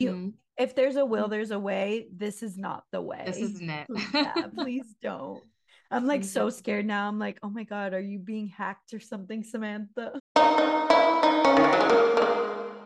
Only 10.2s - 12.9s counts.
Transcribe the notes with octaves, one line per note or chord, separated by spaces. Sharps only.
D#4
D#4
E4
D#4
C#4
D#3
E3
F#3
G#3
A#3
A#3
G#3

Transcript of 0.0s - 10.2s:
you if there's a will there's a way this is not the way this isn't it please, yeah, please don't I'm like so scared now. I'm like, oh my God, are you being hacked or something, Samantha?